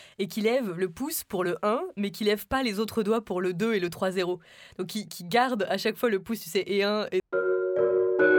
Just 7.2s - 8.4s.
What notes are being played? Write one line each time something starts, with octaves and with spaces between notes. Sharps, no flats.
F#4 A#4 C#5 F6
F#4 A#4 D5
D#4 F#4 A#4 C#5 F#6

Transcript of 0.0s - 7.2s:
et qui lève le pouce pour le 1, mais qui lève pas les autres doigts pour le 2 et le 3-0. Donc qui, qui garde à chaque fois le pouce, tu sais, et 1, et